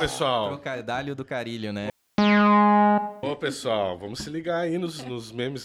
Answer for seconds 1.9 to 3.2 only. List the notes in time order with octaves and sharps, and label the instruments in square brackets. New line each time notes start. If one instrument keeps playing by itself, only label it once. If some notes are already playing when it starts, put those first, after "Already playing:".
[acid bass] G#3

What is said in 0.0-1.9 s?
Ô, pessoal. Trocadalho do carilho, né?